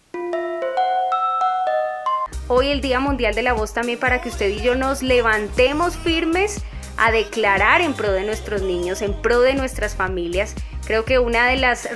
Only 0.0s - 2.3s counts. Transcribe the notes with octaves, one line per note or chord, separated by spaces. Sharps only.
F4
E5
C5
F#5
E6
F#5
D#5
C6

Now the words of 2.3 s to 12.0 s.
hoy el Día Mundial de la Voz también para que usted y yo nos levantemos firmes a declarar en pro de nuestros niños, en pro de nuestras familias. Creo que una de las